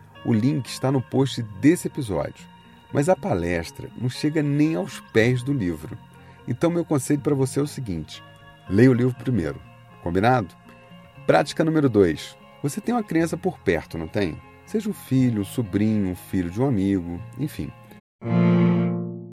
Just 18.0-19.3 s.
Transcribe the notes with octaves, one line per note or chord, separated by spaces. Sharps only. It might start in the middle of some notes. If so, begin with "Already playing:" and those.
A#2 F3 A3